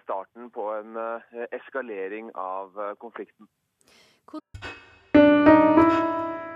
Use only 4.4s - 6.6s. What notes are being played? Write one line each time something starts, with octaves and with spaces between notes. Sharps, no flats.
D4
D#4
E4